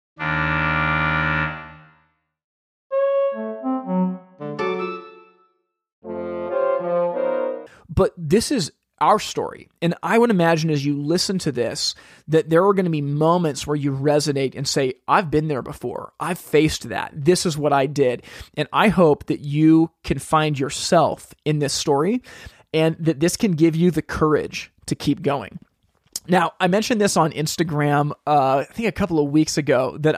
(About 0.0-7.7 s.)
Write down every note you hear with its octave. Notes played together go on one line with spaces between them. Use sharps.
D#2 D4
C#5
A3
C4
F#3
D3 G#3
F#3 F#4 A4 D6
F4 E6
F2 F3 A3
F4 G4 C5 C#5
F3
B3 D#4 F4 A#4 C5 C#5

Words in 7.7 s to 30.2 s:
but this is our story. And I would imagine as you listen to this, that there are going to be moments where you resonate and say, I've been there before. I've faced that. This is what I did. And I hope that you can find yourself in this story and that this can give you the courage to keep going. Now, I mentioned this on Instagram, uh, I think a couple of weeks ago, that